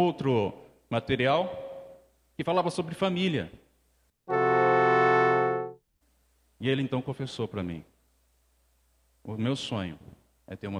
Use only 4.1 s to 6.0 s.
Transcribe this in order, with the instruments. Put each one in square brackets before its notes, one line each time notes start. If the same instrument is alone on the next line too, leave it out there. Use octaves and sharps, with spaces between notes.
[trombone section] C3 F3 F#4 A4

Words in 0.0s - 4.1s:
outro material que falava sobre família.